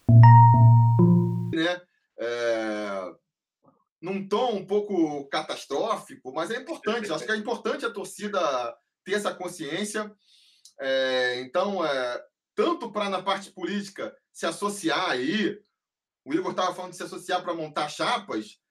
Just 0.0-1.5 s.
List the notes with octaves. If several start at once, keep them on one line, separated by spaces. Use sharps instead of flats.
A#2
A#5
A#2
F3